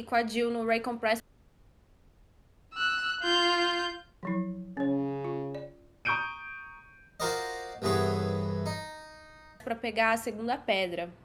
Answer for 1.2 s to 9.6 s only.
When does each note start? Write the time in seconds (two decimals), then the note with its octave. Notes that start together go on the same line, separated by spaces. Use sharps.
2.74 E6 F#6
3.21 F4 G6
4.23 F3 F#3 E4
4.77 C#3 C#4 C#5
5.24 F4
5.55 D5
6.05 A#5 C#6 D#6 G6 D7 D#7
7.20 F4 F#4 A#4 C5 D5 D#5
7.82 C2 G2 E3 B3 G#4 C#5
8.66 D#4